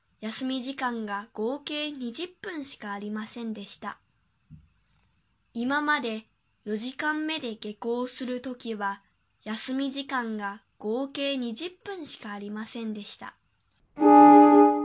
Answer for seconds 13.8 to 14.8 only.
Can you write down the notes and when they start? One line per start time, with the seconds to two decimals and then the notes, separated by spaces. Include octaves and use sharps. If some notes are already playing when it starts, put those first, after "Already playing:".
14.00 D4 G#4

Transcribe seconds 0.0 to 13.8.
休み時間が合計20分しかありませんでした。今まで 4時間目で下校するときは 休み時間が合計20分しかありませんでした。